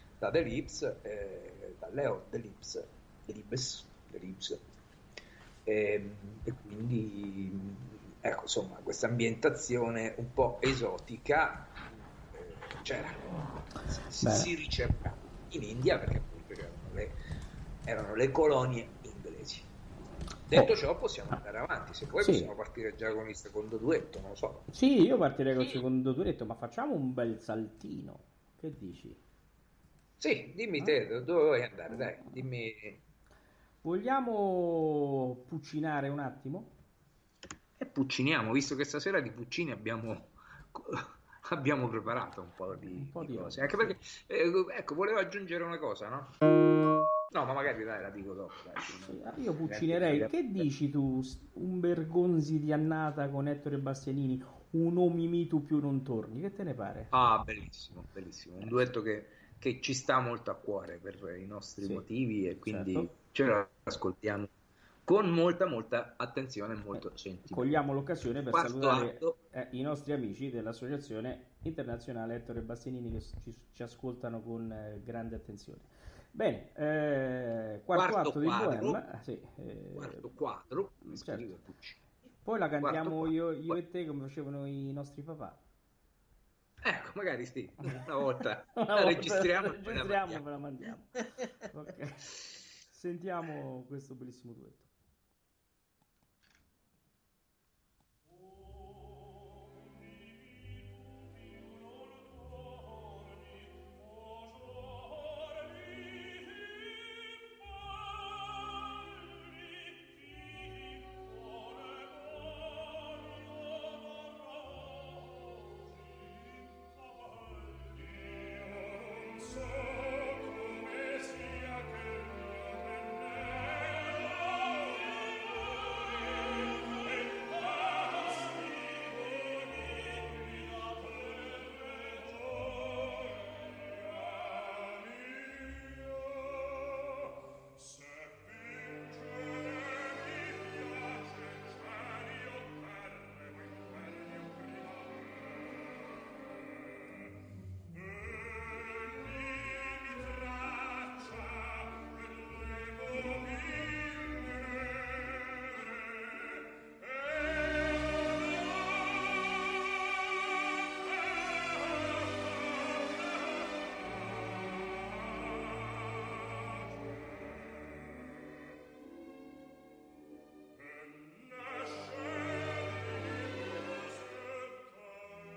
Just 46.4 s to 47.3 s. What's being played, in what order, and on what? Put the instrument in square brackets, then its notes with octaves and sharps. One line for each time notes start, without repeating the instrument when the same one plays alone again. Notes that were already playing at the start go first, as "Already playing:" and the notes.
[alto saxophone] D#3 [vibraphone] F4 D#5
[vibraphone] D#5 C#6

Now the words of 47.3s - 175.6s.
No, ma magari dai, la dico dopo. Dai, Sì, Io puccinerei. Che dici tu? Un Bergonzi di annata con Ettore Bastianini, un Omimitu più non torni. Che te ne pare? Ah, bellissimo, bellissimo. Un duetto che, che ci sta molto a cuore per i nostri Sì, motivi e quindi certo. ce lo ascoltiamo con molta, molta attenzione e molto sentimento. Cogliamo l'occasione per Quarto salutare atto. eh, i nostri amici dell'Associazione Internazionale Ettore Bastianini che ci, ci ascoltano con eh, grande attenzione. Bene, eh, quarto, Quarto atto di quadro. Bohème. ah, sì, eh, Quarto quadro, certo. Poi la cantiamo Quarto io, io e te come facevano i nostri papà. Ecco, magari sì, una volta Una la volta registriamo poi la registriamo e mandiamo. ve la mandiamo. Ok. Sentiamo questo bellissimo duetto.